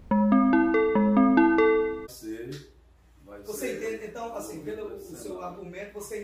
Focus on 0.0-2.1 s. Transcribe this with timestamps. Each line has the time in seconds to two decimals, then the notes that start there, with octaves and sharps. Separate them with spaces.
0.11 G#3
0.32 C4
0.53 E4
0.74 A4
0.95 G#3
1.17 C4
1.37 E4
1.58 A4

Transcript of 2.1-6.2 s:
ser. Vai você ser entende, então, assim, pelo o seu argumento, você